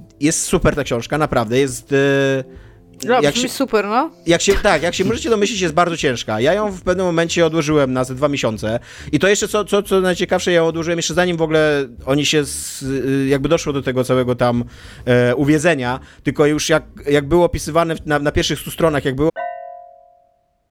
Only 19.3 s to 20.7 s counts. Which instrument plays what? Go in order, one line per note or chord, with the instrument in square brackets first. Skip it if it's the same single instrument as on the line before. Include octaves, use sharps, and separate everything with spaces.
[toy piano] C#5 E5 F5 B5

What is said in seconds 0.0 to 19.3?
jest super ta książka, naprawdę, jest... E, no, jak się, super, no. Jak się, tak, jak się możecie domyślić, jest bardzo ciężka. Ja ją w pewnym momencie odłożyłem na ze dwa miesiące i to jeszcze, co, co, co najciekawsze, ja ją odłożyłem jeszcze zanim w ogóle oni się, z, jakby doszło do tego całego tam e, uwiedzenia, tylko już jak, jak było opisywane na, na pierwszych stu stronach, jak były